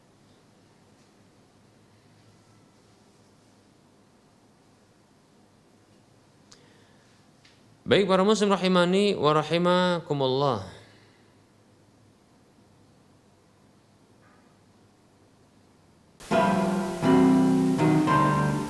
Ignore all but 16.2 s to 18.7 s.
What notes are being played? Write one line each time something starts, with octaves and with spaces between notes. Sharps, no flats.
F3 G3 F4 G4 B4 E5
E3 G3 C4 F#4
D#3 F#3 D#4
D2 G3 D#4 C5 C6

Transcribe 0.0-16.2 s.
Baik para muslim rahimani wa rahimakumullah.